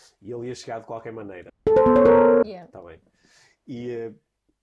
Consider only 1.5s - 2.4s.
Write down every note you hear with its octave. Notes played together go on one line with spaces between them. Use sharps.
A4
C5
B3
C#5
A#4